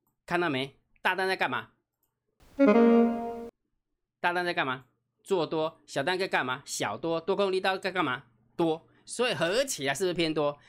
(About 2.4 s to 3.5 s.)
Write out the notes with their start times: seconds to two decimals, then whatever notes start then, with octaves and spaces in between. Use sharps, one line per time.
2.59 C#4
2.67 G#3
2.74 A#3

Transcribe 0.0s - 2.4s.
看到没？大单在干嘛？